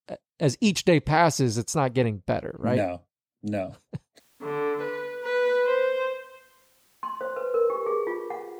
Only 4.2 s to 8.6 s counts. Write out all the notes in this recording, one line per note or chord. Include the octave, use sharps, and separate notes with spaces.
D3
B4
B4
C5
C6
C5
B4
A#4
G4
G#4
F4
F#5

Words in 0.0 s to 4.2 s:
as each day passes, it's not getting better, right? No, no.